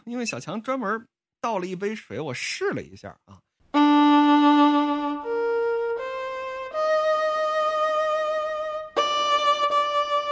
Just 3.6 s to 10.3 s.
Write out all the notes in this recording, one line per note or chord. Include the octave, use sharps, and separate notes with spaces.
D4
A#4
C5
D#5
D5
D5